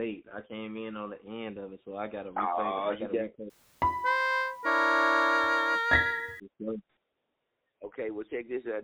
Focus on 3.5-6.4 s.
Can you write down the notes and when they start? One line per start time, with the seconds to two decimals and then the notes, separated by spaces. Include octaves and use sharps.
3.82 B5
4.05 C5
4.65 D4 E4 A#4 C#5
5.91 G#6 A#6 B6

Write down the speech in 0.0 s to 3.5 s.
late. I came in on the end of it, so I gotta replay Oh, it. I you gotta got- replay